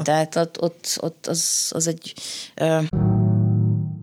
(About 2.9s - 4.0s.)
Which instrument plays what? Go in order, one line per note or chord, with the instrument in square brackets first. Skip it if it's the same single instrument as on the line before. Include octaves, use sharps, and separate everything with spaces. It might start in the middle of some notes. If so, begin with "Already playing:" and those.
[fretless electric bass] A2 D#3 F#3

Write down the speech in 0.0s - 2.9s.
tehát ott, ott, ott az, az egy